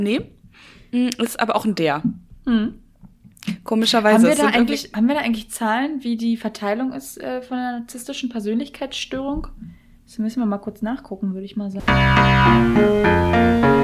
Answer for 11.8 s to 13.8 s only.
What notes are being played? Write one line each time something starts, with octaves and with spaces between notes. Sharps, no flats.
C2
C2
A#2
G#3
F2
A#3
C#3